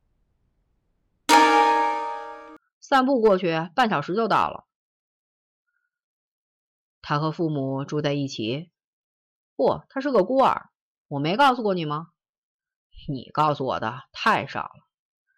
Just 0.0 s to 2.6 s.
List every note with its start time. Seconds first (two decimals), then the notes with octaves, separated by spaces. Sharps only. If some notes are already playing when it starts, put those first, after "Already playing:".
1.29 D#4 A#4 D5 G#5